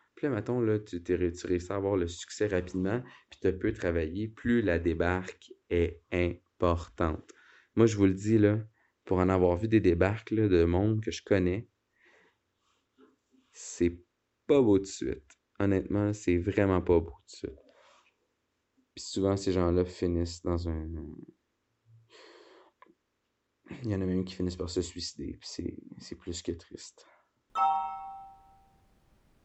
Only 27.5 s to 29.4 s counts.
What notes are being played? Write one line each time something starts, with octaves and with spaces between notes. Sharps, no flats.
G5 A#5 C#6 E6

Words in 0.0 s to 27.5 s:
plus, mettons, là, tu, tu réussis à avoir le succès rapidement, puis tu peux travailler, plus la débarque est importante. Moi, je vous le dis, là, pour en avoir vu des débarques de monde que je connais, c'est pas beau de suite. Honnêtement, c'est vraiment pas beau de suite. Puis souvent, ces gens-là finissent dans un... Il y en a même qui finissent par se suicider, puis c'est plus que triste.